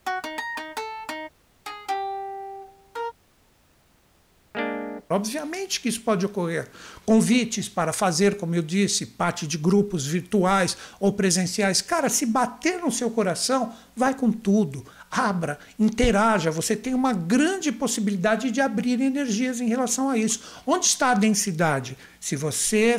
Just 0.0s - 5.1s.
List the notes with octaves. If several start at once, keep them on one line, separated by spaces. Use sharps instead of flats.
F#4
D#4
A#5
D#4
A4
D#4
G#4
G4
A#4
G#3 A#3 D4